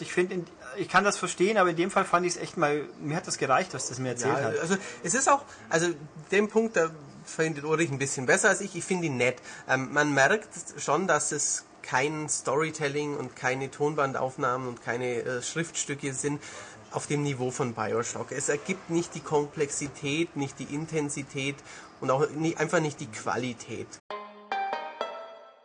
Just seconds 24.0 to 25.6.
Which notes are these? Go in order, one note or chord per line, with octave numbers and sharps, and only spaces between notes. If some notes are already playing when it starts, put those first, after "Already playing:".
G#3
G4
D#4
E5